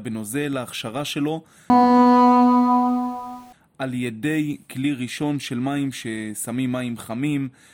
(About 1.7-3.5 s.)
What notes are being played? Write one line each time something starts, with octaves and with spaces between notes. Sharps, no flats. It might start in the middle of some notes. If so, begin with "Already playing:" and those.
Already playing: B3